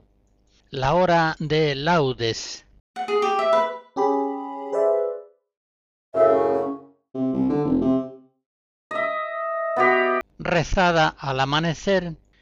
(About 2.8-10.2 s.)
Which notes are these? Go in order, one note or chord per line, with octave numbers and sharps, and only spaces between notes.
F#5
G#4
G4
E5
B4
C#4 G4 G#4 B5
G#4 B4 C5 D5 E5
F#2 A2 C#3 E5
C#4
C#4
C3
C2
D3
F1
C3
D#5 E5
B3 F#4 G4